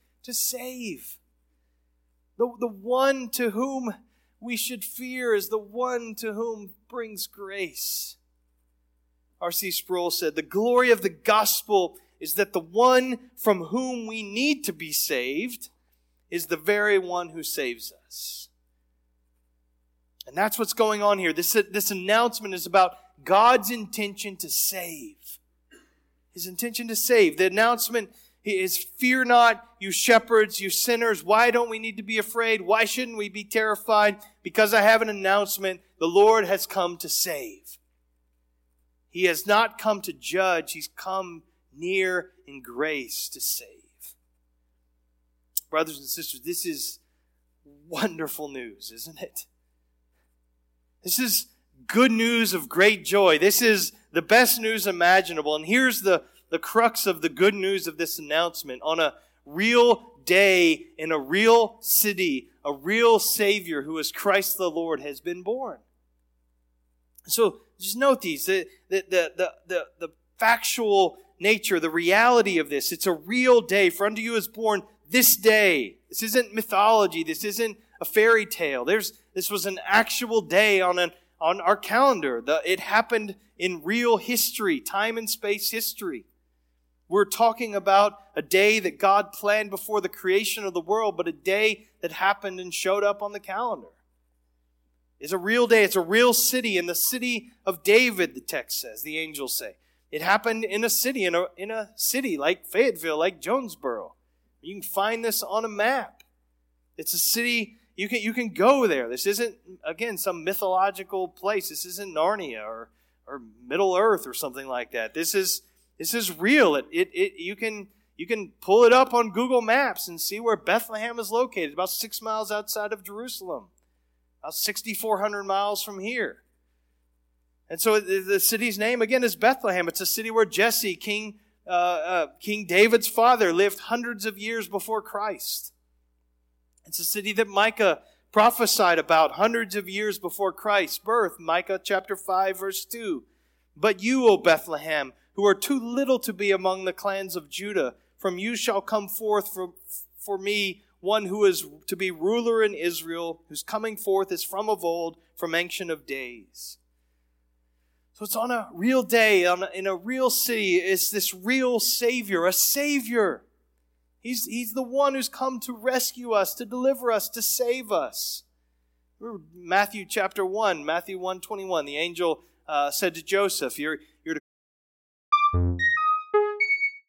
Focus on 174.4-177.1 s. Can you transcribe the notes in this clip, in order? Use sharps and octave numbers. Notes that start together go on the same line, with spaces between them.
D6
F2
A#6
D#6
G#4
C#7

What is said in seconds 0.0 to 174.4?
to save. The, the one to whom we should fear is the one to whom brings grace. R.C. Sproul said, The glory of the gospel is that the one from whom we need to be saved is the very one who saves us. And that's what's going on here. This, this announcement is about God's intention to save. His intention to save. The announcement is fear not, you shepherds, you sinners. Why don't we need to be afraid? Why shouldn't we be terrified? Because I have an announcement. The Lord has come to save. He has not come to judge. He's come near in grace to save. Brothers and sisters, this is wonderful news, isn't it? This is good news of great joy. This is the best news imaginable. And here's the the crux of the good news of this announcement. On a real day in a real city, a real Savior who is Christ the Lord has been born. So just note these the, the, the, the, the factual nature, the reality of this. It's a real day. For unto you is born this day. This isn't mythology. This isn't a fairy tale. There's, this was an actual day on an, on our calendar. The, it happened in real history, time and space history. We're talking about a day that God planned before the creation of the world, but a day that happened and showed up on the calendar. It's a real day. It's a real city in the city of David, the text says, the angels say. It happened in a city, in a, in a city like Fayetteville, like Jonesboro. You can find this on a map. It's a city, you can, you can go there. This isn't, again, some mythological place. This isn't Narnia or, or Middle Earth or something like that. This is, this is real. It, it, it, you, can, you can pull it up on Google Maps and see where Bethlehem is located, about six miles outside of Jerusalem, about 6,400 miles from here. And so the city's name, again, is Bethlehem. It's a city where Jesse, King, uh, uh, King David's father, lived hundreds of years before Christ. It's a city that Micah prophesied about hundreds of years before Christ's birth. Micah chapter 5, verse 2. But you, O Bethlehem, who are too little to be among the clans of Judah. From you shall come forth for, for me one who is to be ruler in Israel, whose coming forth is from of old, from ancient of days. So it's on a real day, on a, in a real city. It's this real Savior, a Savior. He's, he's the one who's come to rescue us, to deliver us, to save us. Matthew chapter 1, Matthew 1 21, the angel uh, said to Joseph, you're, you're to